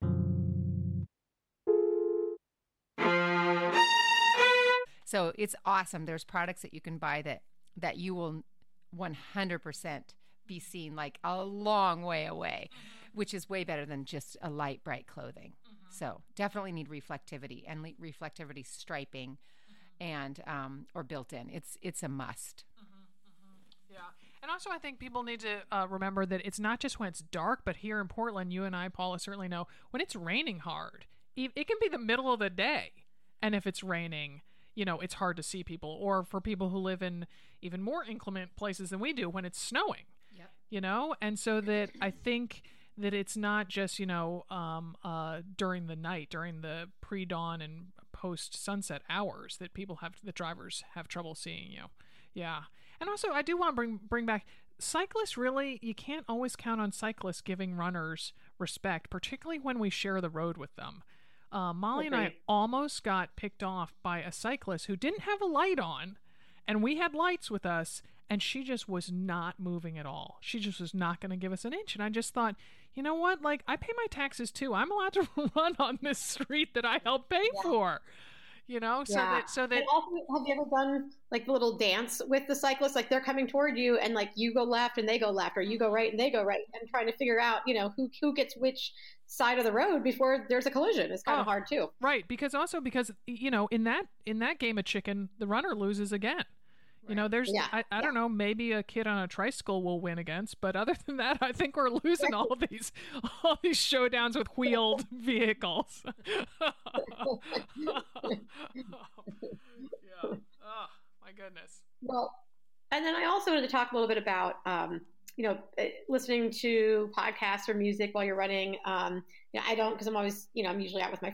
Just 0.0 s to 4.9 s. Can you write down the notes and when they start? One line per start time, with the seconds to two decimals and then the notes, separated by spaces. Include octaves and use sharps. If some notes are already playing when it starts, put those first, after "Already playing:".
0.02 F#2 B2 D3 F3 F#3
1.67 F4 G#4 A4
2.99 F3
3.74 A#5
4.36 B4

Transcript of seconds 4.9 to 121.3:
So it's awesome. There's products that you can buy that that you will 100% be seen like a long way away, which is way better than just a light, bright clothing. Mm-hmm. So definitely need reflectivity and reflectivity striping, mm-hmm. and um, or built in. It's it's a must. Yeah. And also, I think people need to uh, remember that it's not just when it's dark, but here in Portland, you and I, Paula, certainly know when it's raining hard, it can be the middle of the day. And if it's raining, you know, it's hard to see people. Or for people who live in even more inclement places than we do, when it's snowing, yep. you know? And so that I think that it's not just you know um, uh, during the night during the pre-dawn and post sunset hours that people have the drivers have trouble seeing you. Yeah. And also i do want to bring bring back cyclists really you can't always count on cyclists giving runners respect particularly when we share the road with them. Uh, molly okay. and i almost got picked off by a cyclist who didn't have a light on and we had lights with us and she just was not moving at all. She just was not going to give us an inch. And I just thought, you know what? Like, I pay my taxes too. I'm allowed to run on this street that I help pay yeah. for. You know, so yeah. that so that. Also, have you ever done like the little dance with the cyclists? Like they're coming toward you, and like you go left and they go left, or you go right and they go right, and trying to figure out, you know, who who gets which side of the road before there's a collision. It's kind oh, of hard too. Right, because also because you know in that in that game of chicken, the runner loses again. You know, there's yeah. I, I yeah. don't know, maybe a kid on a tricycle will win against, but other than that, I think we're losing all these all these showdowns with wheeled vehicles. yeah. Oh, my goodness. Well, and then I also wanted to talk a little bit about um, you know, eh, listening to podcasts or music while you're running. Um, you know, I don't because I'm always, you know, I'm usually out with my